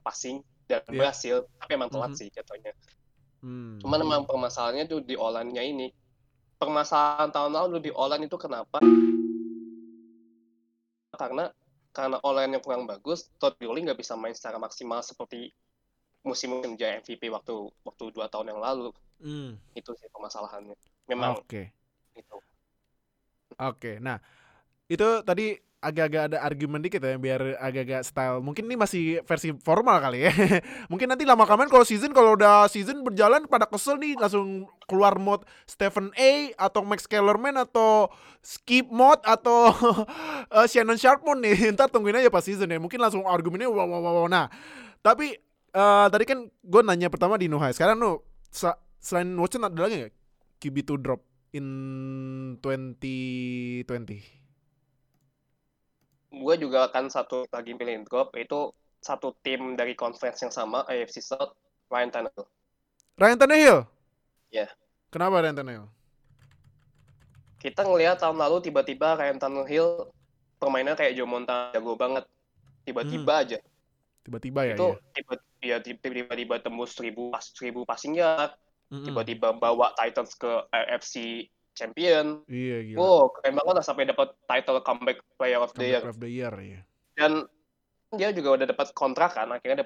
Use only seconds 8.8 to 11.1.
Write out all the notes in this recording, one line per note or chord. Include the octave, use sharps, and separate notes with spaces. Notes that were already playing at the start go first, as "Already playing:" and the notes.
A#3 E4 F4